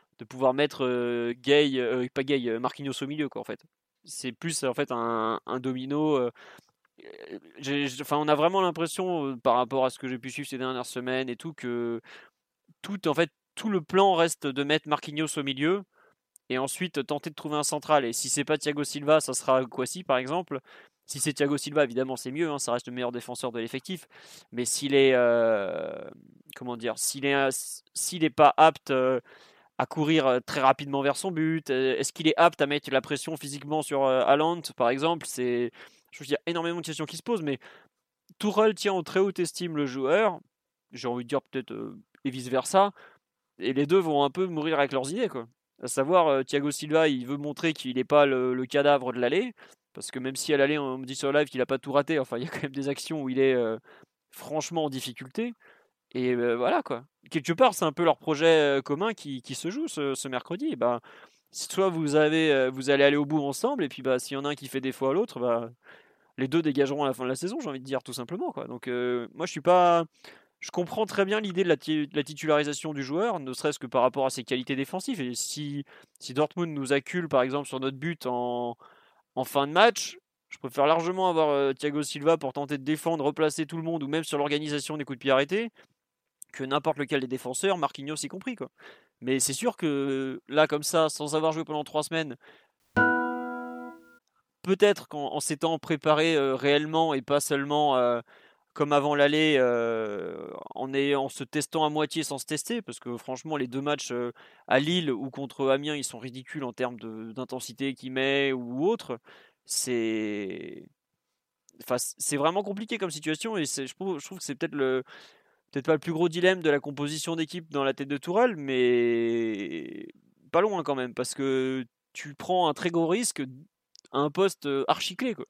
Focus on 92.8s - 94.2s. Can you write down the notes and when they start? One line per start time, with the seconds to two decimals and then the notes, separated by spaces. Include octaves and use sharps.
92.97 B3 E4 F6 F#6